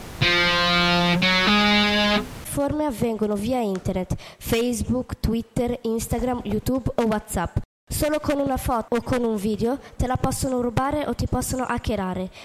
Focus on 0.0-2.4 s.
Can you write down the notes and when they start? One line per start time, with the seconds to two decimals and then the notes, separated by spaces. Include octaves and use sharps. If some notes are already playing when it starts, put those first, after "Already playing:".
0.23 F3
1.22 F#3
1.46 G#3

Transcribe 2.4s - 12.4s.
forme avvengono via internet, Facebook, Twitter, Instagram, YouTube o WhatsApp. Solo con una foto o con un video te la possono rubare o ti possono hackerare.